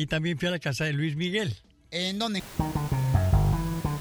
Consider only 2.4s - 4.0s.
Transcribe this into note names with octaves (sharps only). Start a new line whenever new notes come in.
D#3
D3
C3
F#2
G1
E3
D3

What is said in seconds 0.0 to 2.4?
y también fui a la casa de Luis Miguel. ¿En dónde?